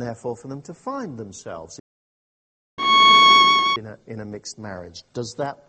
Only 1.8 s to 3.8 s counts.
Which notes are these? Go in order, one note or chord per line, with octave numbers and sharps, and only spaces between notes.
C#6